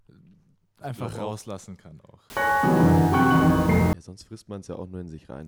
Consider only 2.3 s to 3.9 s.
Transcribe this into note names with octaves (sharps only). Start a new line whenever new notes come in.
C#5 G#5 A5 C#6 F#6 A#6
B2 D#3 E3 F#3 G3
F#2 D3 E3
C3 F#3 F#4 G5 C#6 F#6
A1 F2 D#3 F#7
F1 B1 A3 C7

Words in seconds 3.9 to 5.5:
ja, sonst frisst man es ja auch nur in sich rein.